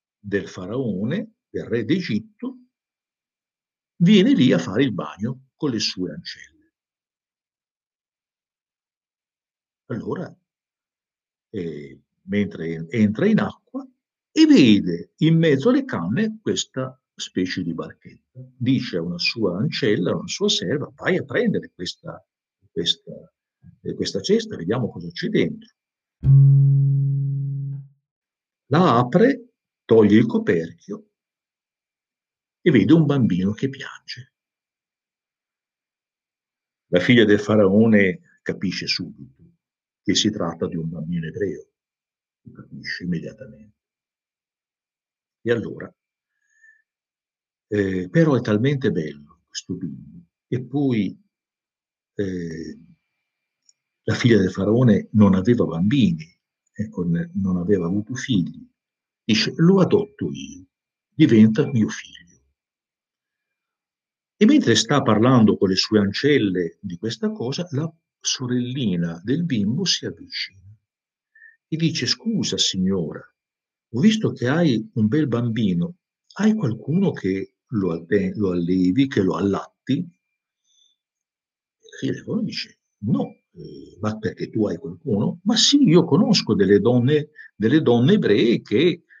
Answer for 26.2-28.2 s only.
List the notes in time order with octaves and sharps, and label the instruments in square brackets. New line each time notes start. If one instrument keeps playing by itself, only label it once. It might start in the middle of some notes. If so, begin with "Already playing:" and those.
[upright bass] C#3 E3